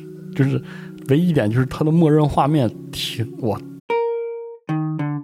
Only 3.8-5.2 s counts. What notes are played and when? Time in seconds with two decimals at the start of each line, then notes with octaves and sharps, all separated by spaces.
3.90 A#4
4.69 D#3
4.99 D3